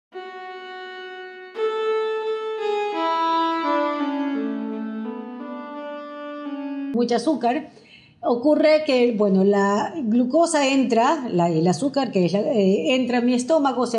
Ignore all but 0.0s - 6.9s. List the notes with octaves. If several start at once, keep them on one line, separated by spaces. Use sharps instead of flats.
F#4
A4
A4
G#4
E4
D4
C#4
A3
A3
B3
D4
D4
C#4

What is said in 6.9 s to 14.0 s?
mucho azúcar, ocurre que, bueno, la glucosa entra, el azúcar que eh, entra en mi estómago, se